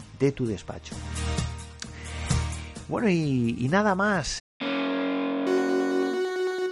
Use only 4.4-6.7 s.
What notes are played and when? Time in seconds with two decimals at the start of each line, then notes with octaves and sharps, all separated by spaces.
4.61 A#3 C#4
5.47 F#4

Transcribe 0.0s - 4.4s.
de tu despacho. Bueno, y, nada más.